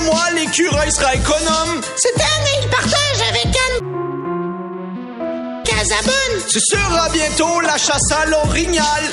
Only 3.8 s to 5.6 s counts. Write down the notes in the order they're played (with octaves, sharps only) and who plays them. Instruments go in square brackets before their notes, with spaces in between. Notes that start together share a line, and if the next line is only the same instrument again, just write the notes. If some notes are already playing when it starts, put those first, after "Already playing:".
Already playing: [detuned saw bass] C#3 [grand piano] F4 F#4
[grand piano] F4
[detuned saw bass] F3 [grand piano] F4
[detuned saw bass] F#3
F#3
B3
A#3
[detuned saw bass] B3 [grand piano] E4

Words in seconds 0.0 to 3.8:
mois, l'écureuil sera économe. Cette année, il partage avec Anne